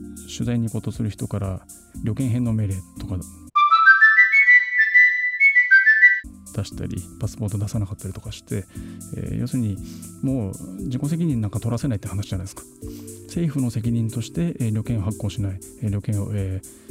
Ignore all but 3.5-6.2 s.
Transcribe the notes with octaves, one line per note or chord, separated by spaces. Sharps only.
D6
E6
G6
A6
B6
C#7
B6
A6
B6
C#7
B6
G6
A6
B6